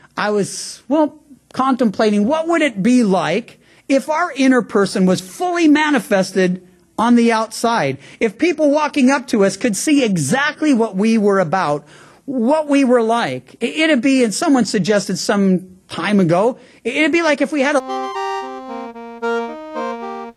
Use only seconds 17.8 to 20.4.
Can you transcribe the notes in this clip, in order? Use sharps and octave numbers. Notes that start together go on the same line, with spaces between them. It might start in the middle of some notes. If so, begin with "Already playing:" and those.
Already playing: C4
G4 C6
C6
G4 A#5
C4
A#3
A#3
A#3 A#4
D#4
A#3 C5
G4